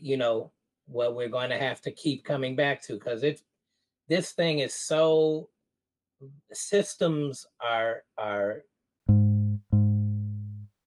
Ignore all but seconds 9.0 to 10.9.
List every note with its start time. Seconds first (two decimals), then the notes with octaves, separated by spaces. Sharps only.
9.09 G#2
9.72 G#2